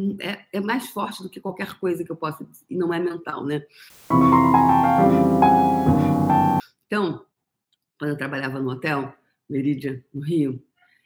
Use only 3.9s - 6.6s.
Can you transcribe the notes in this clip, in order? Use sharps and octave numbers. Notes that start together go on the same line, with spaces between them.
F2 C3 E3 B5 C#6
C#6
A#5 C6
B5
G#5 A#5
G5 A5
F5 G5
F2 C#3 E3 G3 C4
F#5 G#5
G1 F#2 D#3
G5 A5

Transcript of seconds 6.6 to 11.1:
Então, quando eu trabalhava no hotel, Meridian, no Rio,